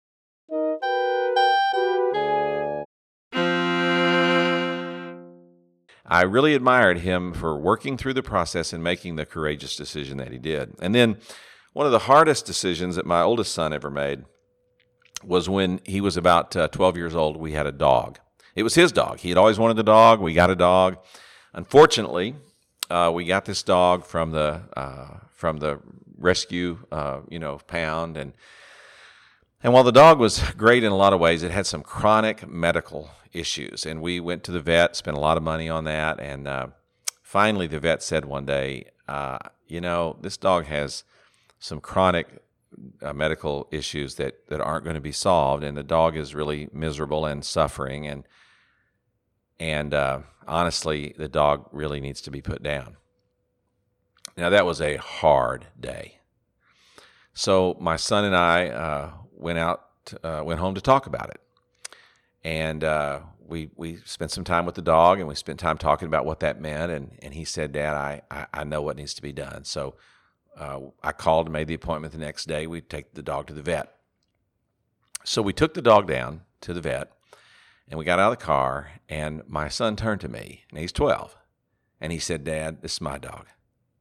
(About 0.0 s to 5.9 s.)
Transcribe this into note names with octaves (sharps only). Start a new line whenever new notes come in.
D#4 A#4 D#5
F#4 A#4 B4 G5
G5
F#4 G4 B4 G5
D2 G#4 D5 G#5
F3 C4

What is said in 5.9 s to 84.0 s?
I really admired him for working through the process and making the courageous decision that he did. And then one of the hardest decisions that my oldest son ever made was when he was about uh, 12 years old. We had a dog. It was his dog. He had always wanted a dog. We got a dog. Unfortunately, uh, we got this dog from the uh, from the rescue, uh, you know, pound, and and while the dog was great in a lot of ways, it had some chronic medical issues. And we went to the vet, spent a lot of money on that. And uh, finally, the vet said one day, uh, You know, this dog has some chronic uh, medical issues that, that aren't going to be solved. And the dog is really miserable and suffering. And, and uh, honestly, the dog really needs to be put down. Now, that was a hard day. So, my son and I uh, went out, uh, went home to talk about it, and uh, we we spent some time with the dog, and we spent time talking about what that meant. And and he said, "Dad, I I, I know what needs to be done." So uh, I called and made the appointment the next day. We'd take the dog to the vet. So we took the dog down to the vet, and we got out of the car. And my son turned to me, and he's twelve, and he said, "Dad, this is my dog.